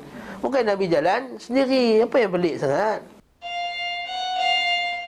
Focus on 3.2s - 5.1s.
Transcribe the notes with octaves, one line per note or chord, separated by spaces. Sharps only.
F5
F#5
F5